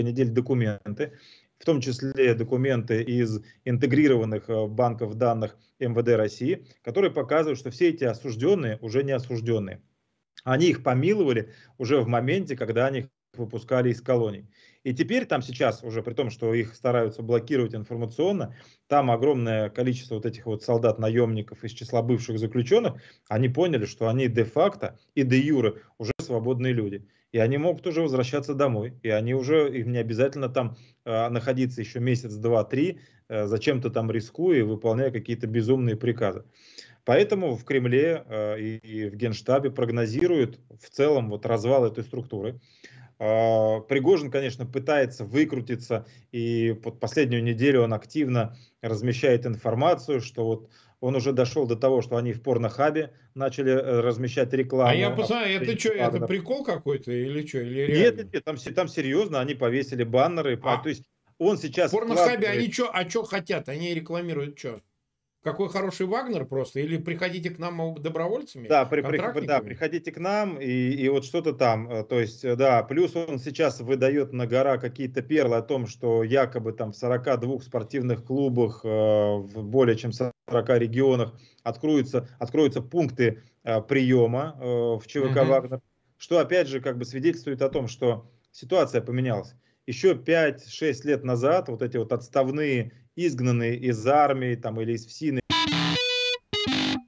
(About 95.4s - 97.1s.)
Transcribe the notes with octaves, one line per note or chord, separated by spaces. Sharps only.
D#4 B5
E3 D4
B4
G#4
C4 D#4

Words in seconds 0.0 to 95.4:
недель документы, в том числе документы из интегрированных э, банков данных МВД России, которые показывают, что все эти осужденные уже не осужденные. Они их помиловали уже в моменте, когда они их выпускали из колоний. И теперь там сейчас, уже при том, что их стараются блокировать информационно, там огромное количество вот этих вот солдат-наемников из числа бывших заключенных, они поняли, что они де-факто и де-юре уже свободные люди. И они могут уже возвращаться домой. И они уже, им не обязательно там э, находиться еще месяц, два, три, э, зачем-то там рискуя и выполняя какие-то безумные приказы. Поэтому в Кремле э, и, в Генштабе прогнозируют в целом вот развал этой структуры. Э, Пригожин, конечно, пытается выкрутиться, и под последнюю неделю он активно размещает информацию, что вот он уже дошел до того, что они в порнохабе начали э, размещать рекламу. А я посмотрел, это что, это прикол какой-то или что? Или реально? Нет, нет, там, там серьезно, они повесили баннеры. А, то есть он сейчас... В порнохабе они что, а что хотят? Они рекламируют что? Какой хороший Вагнер просто? Или приходите к нам добровольцами? Да, при, при, да приходите к нам и, и вот что-то там. Э, то есть, э, да, плюс он сейчас выдает на гора какие-то перлы о том, что якобы там в 42 спортивных клубах э, в более чем 40 регионах откроются, откроются пункты э, приема э, в ЧВК угу. Вагнер. Что опять же как бы свидетельствует о том, что ситуация поменялась еще 5-6 лет назад вот эти вот отставные, изгнанные из армии там, или из ФСИНа